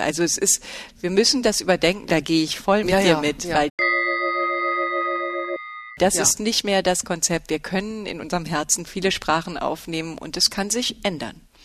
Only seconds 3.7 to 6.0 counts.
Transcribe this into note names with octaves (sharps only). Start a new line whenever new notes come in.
F4 C#5 D#5 D#6 B6 C7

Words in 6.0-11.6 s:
das ist nicht mehr das Konzept. Wir können in unserem Herzen viele Sprachen aufnehmen und es kann sich ändern.